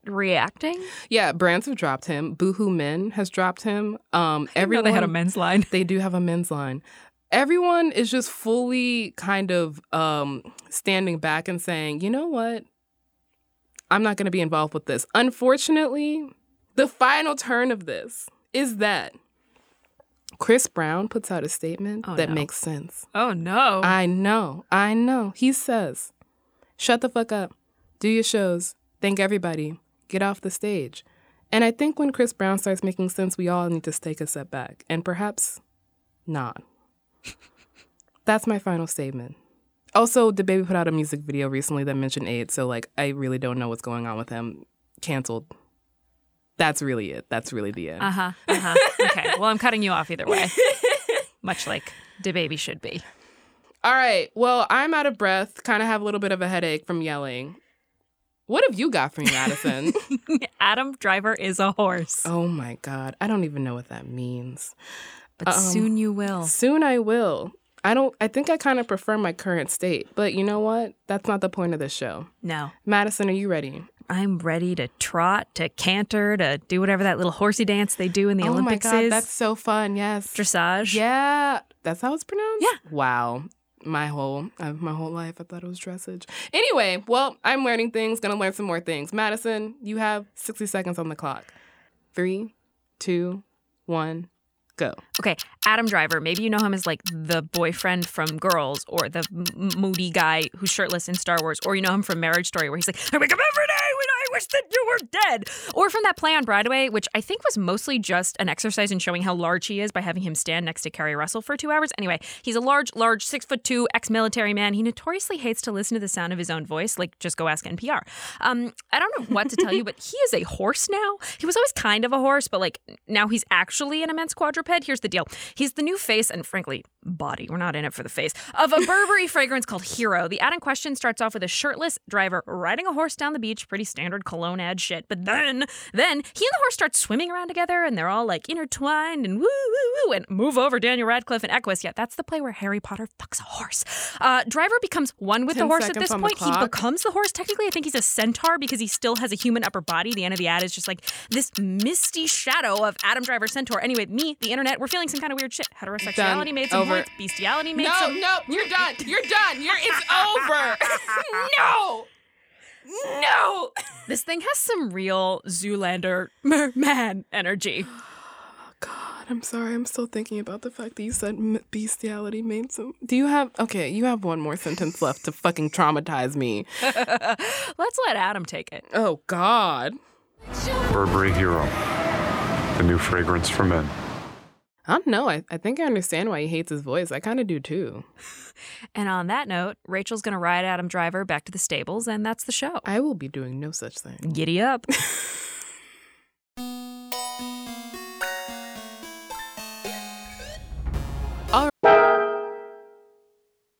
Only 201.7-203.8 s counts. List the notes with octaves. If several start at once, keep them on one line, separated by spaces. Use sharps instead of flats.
G#4 A#4 E5 G5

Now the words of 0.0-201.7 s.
reacting? Yeah, brands have dropped him. Boohoo Men has dropped him. Um, everyone they had a men's line. They do have a men's line. Everyone is just fully kind of um, standing back and saying, you know what? I'm not going to be involved with this. Unfortunately, the final turn of this is that Chris Brown puts out a statement Oh, that no. makes sense. Oh no. I know. I know. He says, shut the fuck up. Do your shows. Thank everybody. Get off the stage. And I think when Chris Brown starts making sense, we all need to take a step back and perhaps not. That's my final statement. Also, DaBaby put out a music video recently that mentioned AIDS, so like I really don't know what's going on with him. Canceled. That's really it. That's really the end. Uh huh. Uh huh. okay. Well, I'm cutting you off either way. Much like DaBaby should be. All right. Well, I'm out of breath, kind of have a little bit of a headache from yelling. What have you got for me, Madison? Adam Driver is a horse. oh my God. I don't even know what that means. But Um, soon you will. Soon I will. I don't, I think I kind of prefer my current state, but you know what? That's not the point of this show. No. Madison, are you ready? I'm ready to trot, to canter, to do whatever that little horsey dance they do in the oh Olympics my God, is. that's so fun. Yes. dressage. Yeah, that's how it's pronounced. Yeah. Wow. My whole uh, my whole life, I thought it was dressage. Anyway, well, I'm learning things. Gonna learn some more things. Madison, you have 60 seconds on the clock. Three, two, one, go. Okay, Adam Driver. Maybe you know him as like the boyfriend from Girls, or the m- moody guy who's shirtless in Star Wars, or you know him from Marriage Story, where he's like, "I wake up every day when wish that you were dead," or from that play on Broadway, which I think was mostly just an exercise in showing how large he is by having him stand next to Keri Russell for two hours. Anyway, he's a large, large, six foot two ex-military man. He notoriously hates to listen to the sound of his own voice. Like, just go ask NPR. Um, I don't know what to tell you, but he is a horse now. He was always kind of a horse, but like now he's actually an immense quadruped. Here's the deal: he's the new face, and frankly, body. We're not in it for the face of a Burberry fragrance called Hero. The ad in question starts off with a shirtless driver riding a horse down the beach. Pretty standard cologne ad shit. But then, then he and the horse start swimming around together, and they're all like intertwined and woo woo woo and move over Daniel Radcliffe and Equus. Yeah, that's the play where Harry Potter fucks a horse. Uh, driver becomes one with the horse at this point. He becomes the horse. Technically, I think he's a centaur because he still has a human upper body. The end of the ad is just like this misty shadow of Adam Driver centaur. Anyway, me, the internet, we're feeling some kind of weird shit. Heterosexuality Done. made some Over. points. Bestiality made No, some. no, you're done. You're done. You're it's over. no. No. This thing has some real Zoolander merman energy. God, I'm sorry. I'm still thinking about the fact that you said m- bestiality made some. Do you have okay? You have one more sentence left to fucking traumatize me. Let's let Adam take it. Oh God. Burberry Hero, the new fragrance for men. I don't know. I, I think I understand why he hates his voice. I kind of do too. And on that note, Rachel's going to ride Adam Driver back to the stables, and that's the show. I will be doing no such thing. Giddy up. All